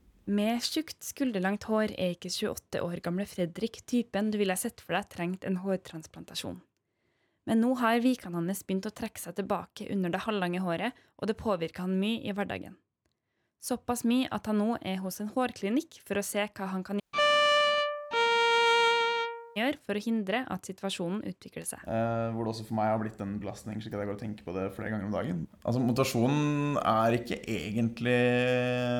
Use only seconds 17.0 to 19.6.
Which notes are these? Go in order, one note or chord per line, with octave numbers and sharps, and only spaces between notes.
D5
A#4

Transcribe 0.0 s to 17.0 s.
Med tjukt, skulderlangt hår er ikke 28 år gamle Fredrik typen du ville sett for deg trengt en hårtransplantasjon. Men nå har vikene hans begynt å trekke seg tilbake under det halvlange håret, og det påvirker han mye i hverdagen. Såpass mye at han nå er hos en hårklinikk for å se hva han kan